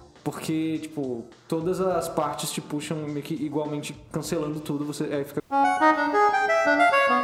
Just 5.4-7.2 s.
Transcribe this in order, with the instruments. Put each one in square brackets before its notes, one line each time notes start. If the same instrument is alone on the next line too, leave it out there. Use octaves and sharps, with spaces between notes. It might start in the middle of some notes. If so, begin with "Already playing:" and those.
[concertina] C#4
F#5
D#4
D4
G#4
G5
E5
D4
F5
C#5
B3